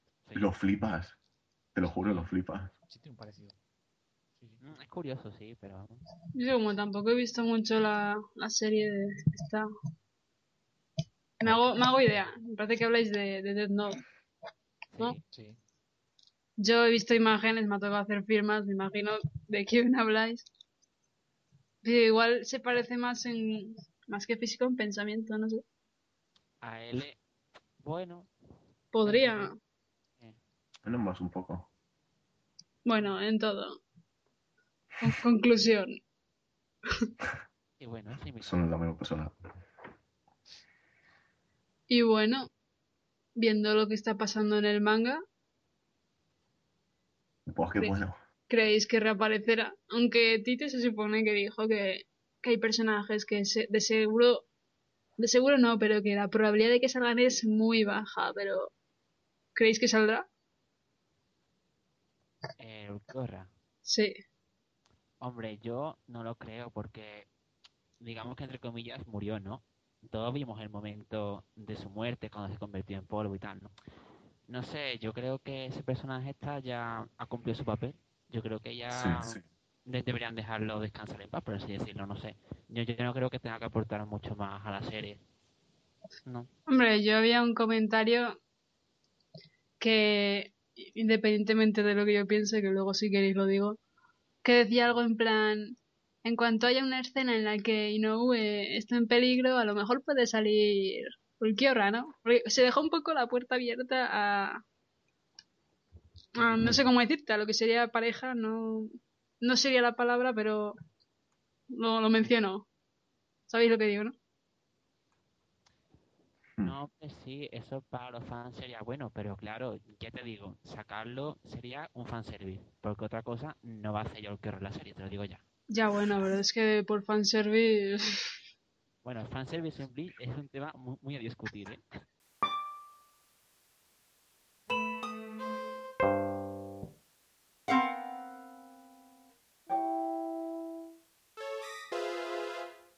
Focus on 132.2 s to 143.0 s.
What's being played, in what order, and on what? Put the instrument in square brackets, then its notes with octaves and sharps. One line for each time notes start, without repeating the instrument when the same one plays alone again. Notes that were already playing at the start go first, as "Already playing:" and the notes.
[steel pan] D6
[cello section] A3 [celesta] B4 E7 F#7 [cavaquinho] B5
[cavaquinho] D#6
[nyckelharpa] C5
[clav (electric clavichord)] G2 C5
[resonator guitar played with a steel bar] B3 C4 A#4 F5 F#5
[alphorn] E4 [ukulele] G4 C#5 G5
[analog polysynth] A4 C#5
D6 D#6 A#6 B6
F4 G#4 B4 C5 E5 F5